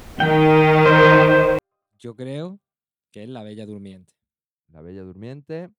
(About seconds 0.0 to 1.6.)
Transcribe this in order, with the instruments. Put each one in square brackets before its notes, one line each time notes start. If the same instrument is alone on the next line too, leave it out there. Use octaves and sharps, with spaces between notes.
[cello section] D#3 [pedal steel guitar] G5
[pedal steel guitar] C5